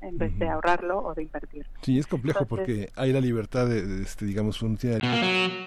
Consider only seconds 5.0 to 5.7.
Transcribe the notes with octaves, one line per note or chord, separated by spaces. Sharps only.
B2
A#3
F#3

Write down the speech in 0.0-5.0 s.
en vez uh -huh. de ahorrarlo o de invertir. Sí, es complejo Entonces, porque hay la libertad de, de, este, digamos, uno tiene la